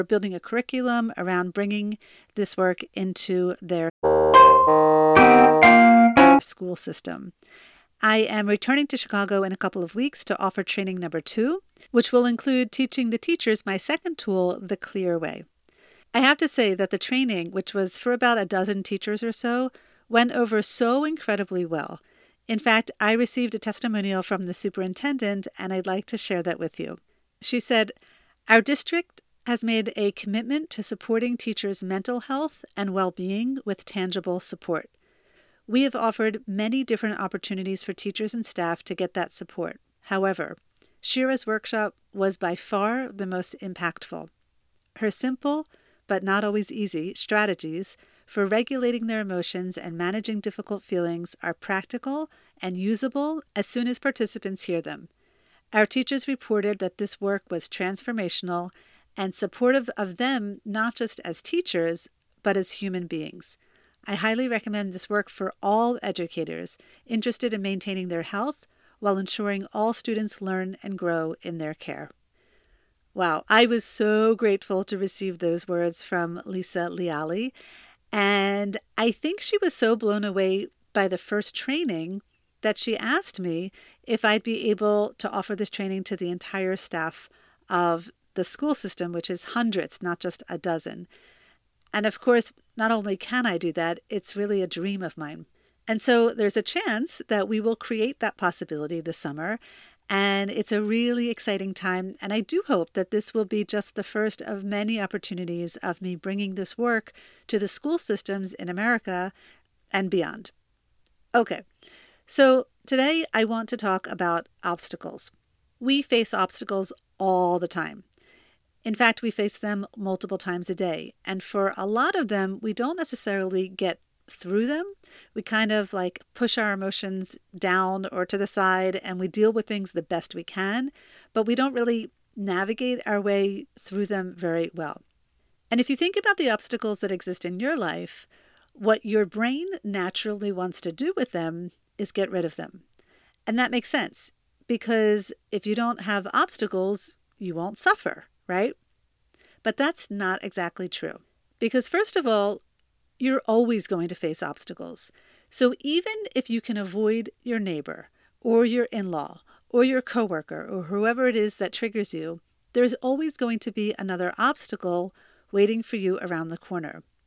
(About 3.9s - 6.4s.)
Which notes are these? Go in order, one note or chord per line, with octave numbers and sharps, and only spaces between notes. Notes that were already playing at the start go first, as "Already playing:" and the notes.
D#2
C5 C6
D#3
B3 C4 G4
A#3 F4 G4 F5 G5
F3 F#3 C#4 E4 C#5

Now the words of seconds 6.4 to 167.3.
school system. I am returning to Chicago in a couple of weeks to offer training number two, which will include teaching the teachers my second tool, the clear way. I have to say that the training, which was for about a dozen teachers or so, went over so incredibly well. In fact, I received a testimonial from the superintendent, and I'd like to share that with you. She said, Our district has made a commitment to supporting teachers' mental health and well being with tangible support. We have offered many different opportunities for teachers and staff to get that support. However, Shira's workshop was by far the most impactful. Her simple, but not always easy, strategies for regulating their emotions and managing difficult feelings are practical and usable as soon as participants hear them. Our teachers reported that this work was transformational and supportive of them not just as teachers, but as human beings. I highly recommend this work for all educators interested in maintaining their health while ensuring all students learn and grow in their care. Wow, I was so grateful to receive those words from Lisa Leali. And I think she was so blown away by the first training that she asked me if I'd be able to offer this training to the entire staff of the school system, which is hundreds, not just a dozen. And of course, not only can I do that, it's really a dream of mine. And so there's a chance that we will create that possibility this summer. And it's a really exciting time. And I do hope that this will be just the first of many opportunities of me bringing this work to the school systems in America and beyond. Okay, so today I want to talk about obstacles. We face obstacles all the time. In fact, we face them multiple times a day. And for a lot of them, we don't necessarily get through them. We kind of like push our emotions down or to the side and we deal with things the best we can, but we don't really navigate our way through them very well. And if you think about the obstacles that exist in your life, what your brain naturally wants to do with them is get rid of them. And that makes sense because if you don't have obstacles, you won't suffer right? But that's not exactly true. Because, first of all, you're always going to face obstacles. So, even if you can avoid your neighbor or your in law or your coworker or whoever it is that triggers you, there's always going to be another obstacle waiting for you around the corner.